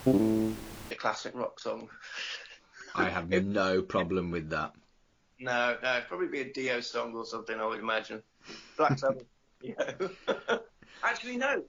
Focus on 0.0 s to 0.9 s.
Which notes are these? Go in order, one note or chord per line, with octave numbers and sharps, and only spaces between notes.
C3
G2
A2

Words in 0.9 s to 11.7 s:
a classic rock song. I have no problem with that. No, no, it'd probably be a Dio song or something. I would imagine. Black Sabbath. Actually, no.